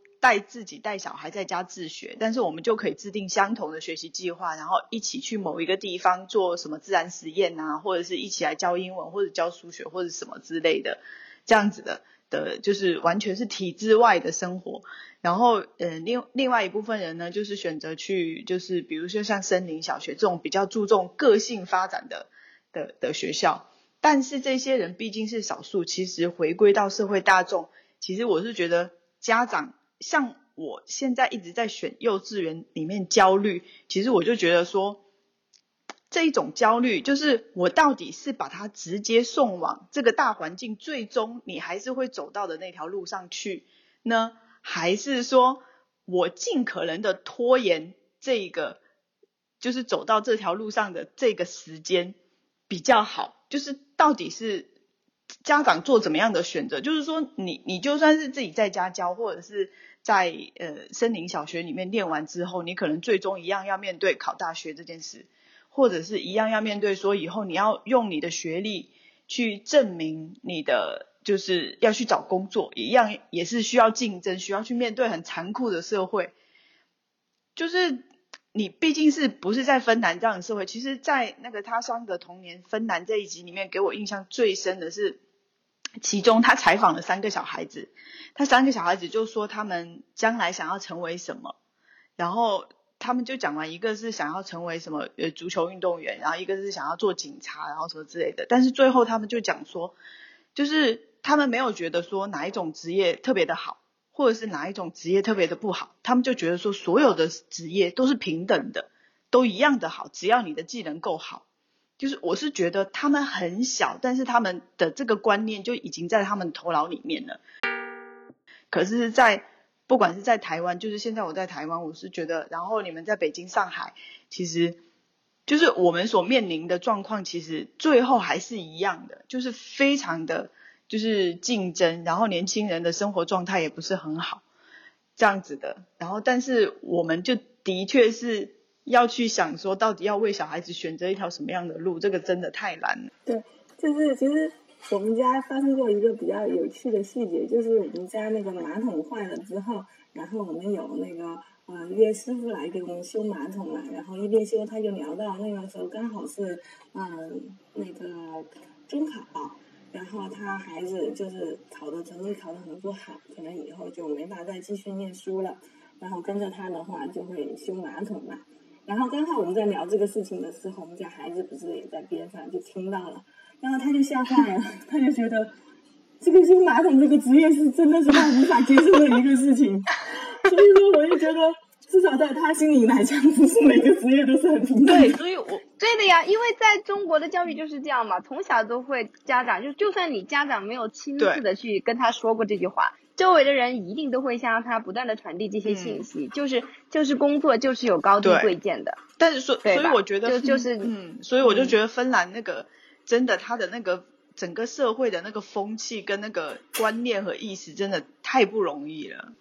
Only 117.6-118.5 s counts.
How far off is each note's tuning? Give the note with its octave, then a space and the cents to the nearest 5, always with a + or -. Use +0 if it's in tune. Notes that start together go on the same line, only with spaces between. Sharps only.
A#3 +40 G4 +10 A#4 -35